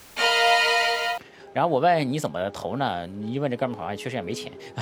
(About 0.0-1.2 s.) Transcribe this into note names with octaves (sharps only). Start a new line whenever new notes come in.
A#4 D#5 F5 B5 F6